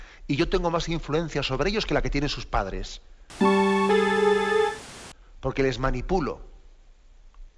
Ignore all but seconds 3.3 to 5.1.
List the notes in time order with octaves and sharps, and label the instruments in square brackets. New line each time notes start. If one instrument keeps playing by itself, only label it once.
[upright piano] G3 [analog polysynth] A5 C#6
[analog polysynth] G#4 A4 A6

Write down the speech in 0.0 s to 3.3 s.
Y yo tengo más influencia sobre ellos que la que tienen sus padres,